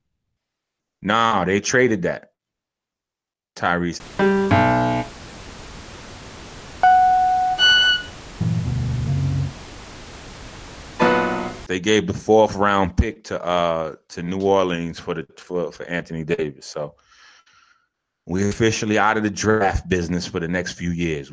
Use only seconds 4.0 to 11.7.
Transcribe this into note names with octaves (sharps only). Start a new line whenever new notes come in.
G3
B1
F#5
F#6
G2 A#2 E3 F#3
E1 D2 G2 B2
C2 F#2 C#3 A#3
B1 A#2 B3 D#4 B4 A5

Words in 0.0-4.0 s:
Nah, they traded that. Tyrese.